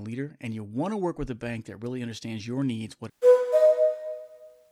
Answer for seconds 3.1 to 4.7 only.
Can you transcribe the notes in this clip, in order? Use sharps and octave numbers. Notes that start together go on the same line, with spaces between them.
B4
D#5